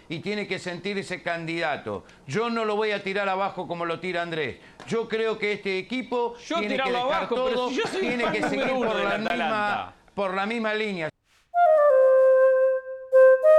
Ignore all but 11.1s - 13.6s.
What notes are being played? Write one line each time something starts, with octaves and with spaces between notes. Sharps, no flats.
F5
D#5
D5
C5
C5
D#5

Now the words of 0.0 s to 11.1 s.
y tiene que sentirse candidato. Yo no lo voy a tirar abajo como lo tira Andrés. Yo creo que este equipo Yo tiene que dejar abajo, todo, si tiene que seguir por la Atalanta. misma por la misma línea.